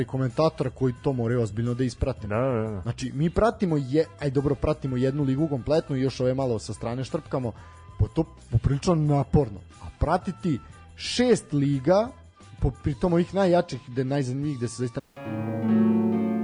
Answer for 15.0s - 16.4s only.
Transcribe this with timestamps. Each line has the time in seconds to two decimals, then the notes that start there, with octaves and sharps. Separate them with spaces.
15.16 C#3
15.25 A2 D#3
15.46 A#3
15.62 A3
15.68 F3 F#3
15.89 A#3
16.11 F3 C#4